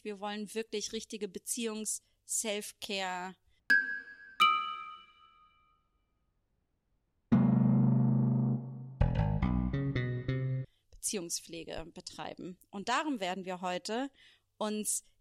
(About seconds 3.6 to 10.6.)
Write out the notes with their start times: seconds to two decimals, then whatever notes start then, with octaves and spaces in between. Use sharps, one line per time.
3.70 G6 G#6
4.40 D#6 E6 D7 F#7
7.32 C3 F#3 G#3 A#3
9.00 E1
9.18 G#1
9.42 B1
9.73 C#3
9.95 B2
10.28 C3